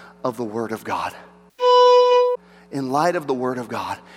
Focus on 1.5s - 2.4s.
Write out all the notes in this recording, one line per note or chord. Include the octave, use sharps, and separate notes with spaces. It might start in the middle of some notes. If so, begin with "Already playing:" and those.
B4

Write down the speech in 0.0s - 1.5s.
of the Word of God.